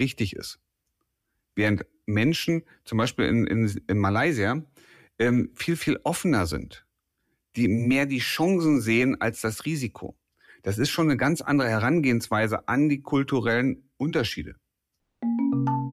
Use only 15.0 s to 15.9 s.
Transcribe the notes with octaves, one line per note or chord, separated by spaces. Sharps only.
A#3
C#4
C3
A5